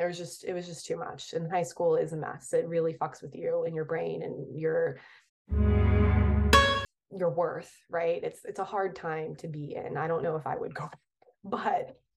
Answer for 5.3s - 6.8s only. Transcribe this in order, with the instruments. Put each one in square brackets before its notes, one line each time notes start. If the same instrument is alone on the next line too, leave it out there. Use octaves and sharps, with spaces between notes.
[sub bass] D2 [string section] G2 B2 G#3
[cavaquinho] C#5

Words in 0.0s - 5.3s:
There was just it was just too much. And high school is a mess. It really fucks with you and your brain and your